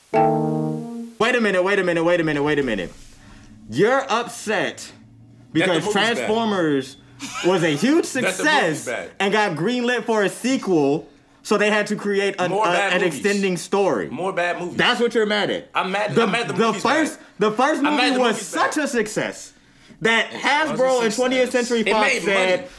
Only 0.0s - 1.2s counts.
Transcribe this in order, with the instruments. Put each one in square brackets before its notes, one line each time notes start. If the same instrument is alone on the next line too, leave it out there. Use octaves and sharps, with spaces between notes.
[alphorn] D#3 [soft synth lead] A#3 [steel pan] E4 A4 [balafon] E5 G5